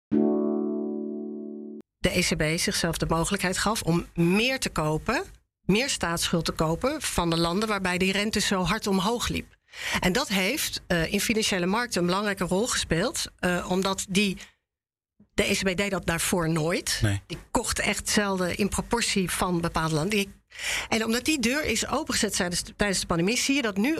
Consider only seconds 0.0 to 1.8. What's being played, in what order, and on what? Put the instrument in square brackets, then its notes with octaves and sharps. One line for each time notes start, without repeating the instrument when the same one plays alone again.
[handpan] A3 D4 E4 F#4